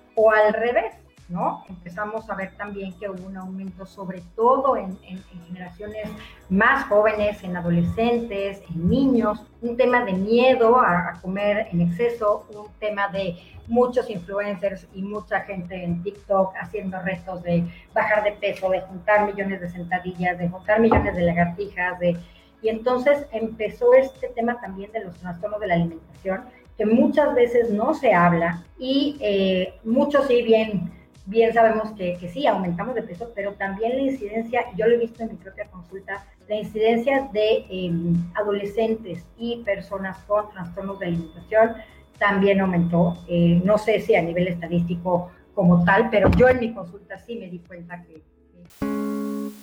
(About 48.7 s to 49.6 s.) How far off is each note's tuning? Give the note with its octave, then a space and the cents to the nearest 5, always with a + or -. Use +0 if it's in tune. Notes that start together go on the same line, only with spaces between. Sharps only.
G#3 +25 C#4 +0